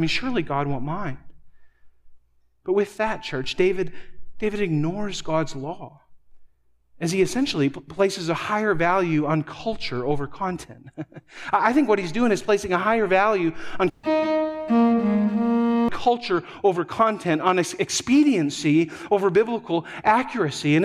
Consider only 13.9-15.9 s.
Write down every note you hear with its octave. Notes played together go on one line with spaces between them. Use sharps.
D#4
A#3
G#3
A#3